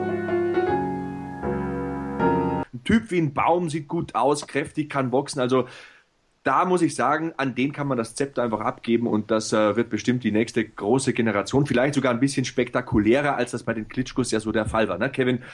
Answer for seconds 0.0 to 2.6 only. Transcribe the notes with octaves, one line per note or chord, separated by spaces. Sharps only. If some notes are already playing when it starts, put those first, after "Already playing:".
Already playing: G#2 F3 F#4
F4
F4
F#4
D#2 C#3 F#3 G#4
C#2 C#3 F#3
F2 C#3 F#3 A#4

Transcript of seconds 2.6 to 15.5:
Ein Typ wie ein Baum, sieht gut aus, kräftig, kann boxen, also da muss ich sagen, an den kann man das Zepter einfach abgeben und das äh, wird bestimmt die nächste große Generation, vielleicht sogar ein bisschen spektakulärer, als das bei den Klitschkos ja so der Fall war, ne, Kevin?